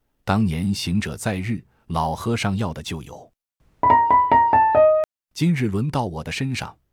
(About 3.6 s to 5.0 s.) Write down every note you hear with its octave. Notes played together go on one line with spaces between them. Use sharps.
B5
A#5
B5
A#5
A5
D#5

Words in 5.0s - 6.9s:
今日轮到我的身上，